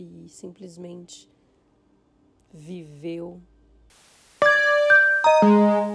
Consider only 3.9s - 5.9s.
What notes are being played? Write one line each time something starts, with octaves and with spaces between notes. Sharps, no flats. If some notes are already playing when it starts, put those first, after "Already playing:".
D5 D6 G#6
G6
D#5 A#5 D#6
G#3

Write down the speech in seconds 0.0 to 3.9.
e simplesmente viveu